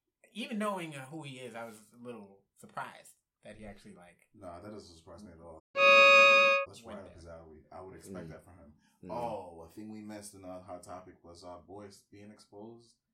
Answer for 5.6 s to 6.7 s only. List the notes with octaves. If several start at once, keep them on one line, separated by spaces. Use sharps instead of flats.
C#5 D#6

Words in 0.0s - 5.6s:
even knowing uh, who he is, I was a little surprised that he actually like. No, that doesn't surprise me at all.